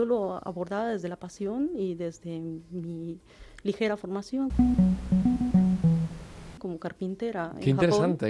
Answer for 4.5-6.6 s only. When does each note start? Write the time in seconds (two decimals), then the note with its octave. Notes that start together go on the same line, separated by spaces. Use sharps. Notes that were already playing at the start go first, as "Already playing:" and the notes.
Already playing: B1
4.59 B3
4.78 F#3
5.12 F#3
5.25 B3
5.41 B3
5.54 F#3
5.84 E3